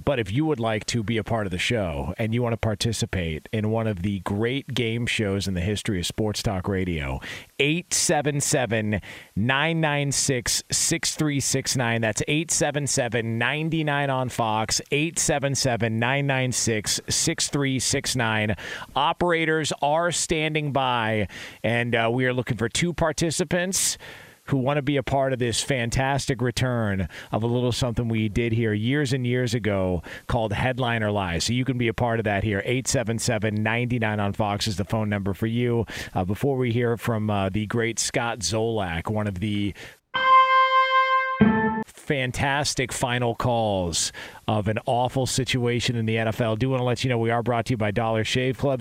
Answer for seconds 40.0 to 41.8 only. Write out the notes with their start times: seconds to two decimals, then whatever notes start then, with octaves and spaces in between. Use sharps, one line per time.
40.15 C5 C6
41.41 A3 A4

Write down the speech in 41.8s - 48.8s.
fantastic final calls of an awful situation in the NFL. Do want to let you know we are brought to you by Dollar Shave Club.